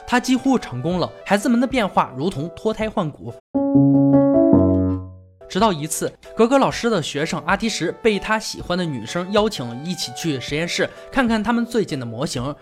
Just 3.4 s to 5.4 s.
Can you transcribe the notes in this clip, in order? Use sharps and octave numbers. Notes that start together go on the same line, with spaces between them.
C#4
C#3
C#4
C#4
E4
F#2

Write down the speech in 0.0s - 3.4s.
他几乎成功了。孩子们的变化如同脱胎换骨。